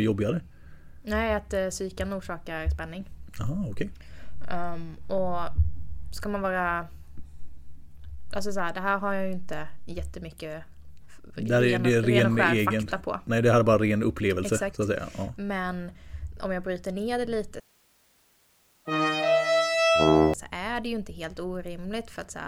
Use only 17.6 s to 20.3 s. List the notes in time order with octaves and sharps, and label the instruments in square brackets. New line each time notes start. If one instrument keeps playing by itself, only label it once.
[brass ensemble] D#3 D#5
E5
[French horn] D#2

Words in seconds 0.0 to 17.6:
jobbigare? Nej, att uh, cykeln orsakar spänning. Jaha, okej. Okay. Um, och ska man vara... Alltså så här, det här har jag ju inte jättemycket där är, ren, det är ren, med egen... på. Nej, det här är bara ren upplevelse. Exakt. Så att säga. Ja. Men om jag bryter ner det lite